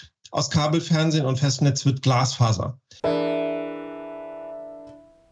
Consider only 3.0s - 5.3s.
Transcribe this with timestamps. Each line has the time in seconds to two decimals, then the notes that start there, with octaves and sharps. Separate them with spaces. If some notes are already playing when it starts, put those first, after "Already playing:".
3.04 E3 D4 G#4 A#4 E5